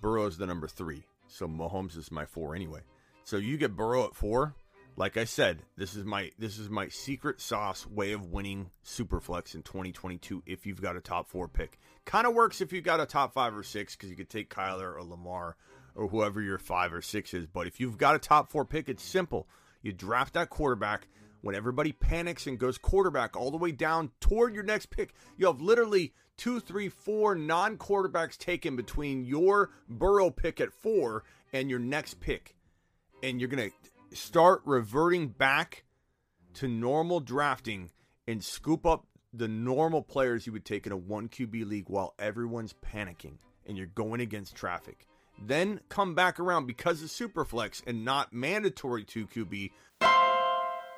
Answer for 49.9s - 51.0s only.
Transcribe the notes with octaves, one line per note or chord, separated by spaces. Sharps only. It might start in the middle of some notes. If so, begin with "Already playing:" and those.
C5 E5 F5 C6